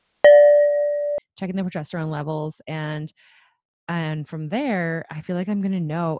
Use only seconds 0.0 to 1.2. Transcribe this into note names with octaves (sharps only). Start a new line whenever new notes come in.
D5